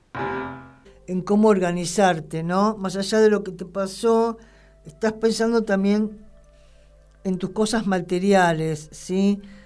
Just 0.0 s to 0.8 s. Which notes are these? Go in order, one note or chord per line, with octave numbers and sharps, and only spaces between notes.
F1 E2 C3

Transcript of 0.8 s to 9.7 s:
en cómo organizarte, ¿no? Más allá de lo que te pasó, estás pensando también en tus cosas materiales, ¿sí?